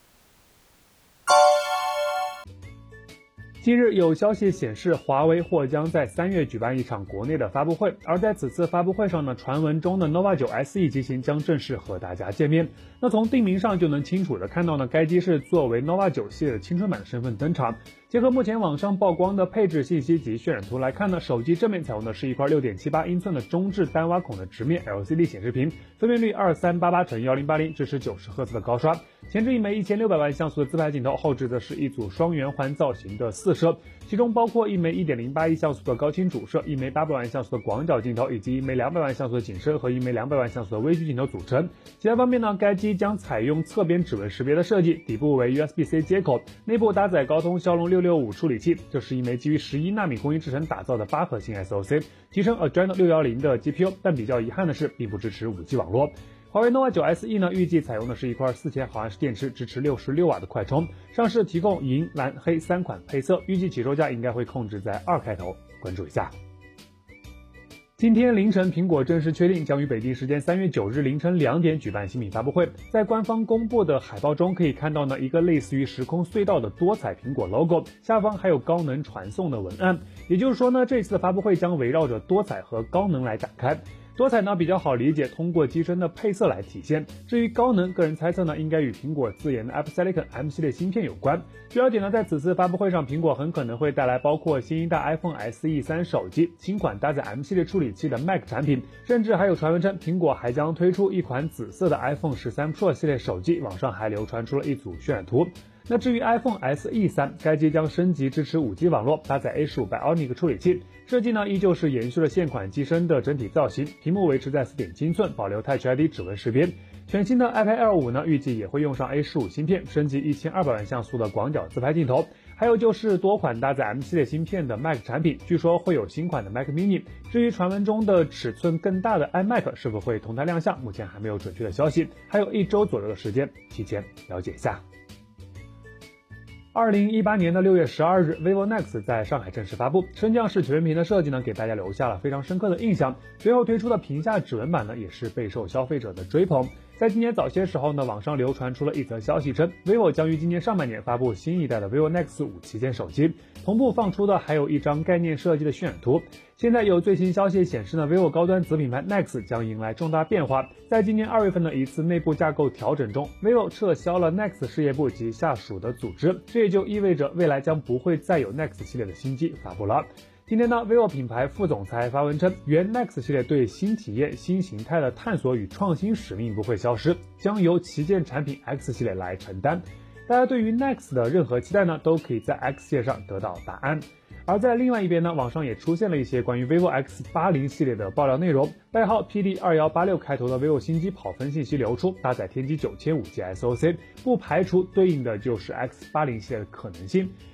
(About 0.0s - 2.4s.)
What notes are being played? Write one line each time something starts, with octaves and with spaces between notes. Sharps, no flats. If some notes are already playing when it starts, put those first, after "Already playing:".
D5 F#5 A5 C6 C#6 F6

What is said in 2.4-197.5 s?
近日有消息显示，华为或将在三月举办一场国内的发布会，而在此次发布会上呢，传闻中的 nova 九 SE 机型将正式和大家见面。那从定名上就能清楚的看到呢，该机是作为 nova 九系列的青春版身份登场。结合目前网上曝光的配置信息及渲染图来看呢，手机正面采用的是一块六点七八英寸的中置单挖孔的直面 LCD 显示屏，分辨率二三八八乘幺零八零，支持九十赫兹的高刷，前置一枚一千六百万像素的自拍镜头，后置则是一组双圆环造型的四摄，其中包括一枚一点零八亿像素的高清主摄，一枚八百万像素的广角镜头，以及一枚两百万像素的景深和一枚两百万像素的微距镜头组成。其他方面呢，该机将采用侧边指纹识别的设计，底部为 USB-C 接口，内部搭载高通骁龙六六六五处理器，这是一枚基于十一纳米工艺制成打造的八核心 SoC，提升 Adreno 六幺零的 GPU，但比较遗憾的是，并不支持五 G 网络。华为 nova 九 SE 呢，预计采用的是一块四千毫安时电池，支持六十六瓦的快充。上市提供银、蓝、黑三款配色，预计起售价应该会控制在二开头，关注一下。今天凌晨，苹果正式确定将于北京时间三月九日凌晨两点举办新品发布会。在官方公布的海报中，可以看到呢一个类似于时空隧道的多彩苹果 logo，下方还有高能传送的文案。也就是说呢，这次的发布会将围绕着多彩和高能来展开。多彩呢比较好理解，通过机身的配色来体现。至于高能，个人猜测呢应该与苹果自研的 Apple Silicon M 系列芯片有关。据了解呢，在此次发布会上，苹果很可能会带来包括新一代 iPhone SE 三手机、新款搭载 M 系列处理器的 Mac 产品，甚至还有传闻称苹果还将推出一款紫色的 iPhone 十三 Pro 系列手机。网上还流传出了一组渲染图。那至于 iPhone SE 三，该机将升级支持 5G 网络，搭载 A 十五 Bionic 处理器，设计呢依旧是延续了现款机身的整体造型，屏幕维持在4.7英寸，保留 Touch ID 指纹识别。全新的 iPad Air 五呢，预计也会用上 A 十五芯片，升级1200万像素的广角自拍镜头。还有就是多款搭载 M 系列芯片的 Mac 产品，据说会有新款的 Mac Mini。至于传闻中的尺寸更大的 iMac 是否会同台亮相，目前还没有准确的消息，还有一周左右的时间，提前了解一下。二零一八年的六月十二日，vivo Nex 在上海正式发布，升降式全面屏的设计呢，给大家留下了非常深刻的印象。随后推出的屏下指纹版呢，也是备受消费者的追捧。在今年早些时候呢，网上流传出了一则消息，称 vivo 将于今年上半年发布新一代的 vivo Nex 五旗舰手机，同步放出的还有一张概念设计的渲染图。现在有最新消息显示呢，vivo 高端子品牌 Nex 将迎来重大变化，在今年二月份的一次内部架构调整中，vivo 撤销了 Nex 事业部及下属的组织，这也就意味着未来将不会再有 Nex 系列的新机发布了。今天呢，vivo 品牌副总裁发文称，原 next 系列对新体验、新形态的探索与创新使命不会消失，将由旗舰产品 X 系列来承担。大家对于 next 的任何期待呢，都可以在 X 系列上得到答案。而在另外一边呢，网上也出现了一些关于 vivo X 八零系列的爆料内容，代号 PD 二幺八六开头的 vivo 新机跑分信息流出，搭载天玑九千五 G SoC，不排除对应的就是 X 八零系列的可能性。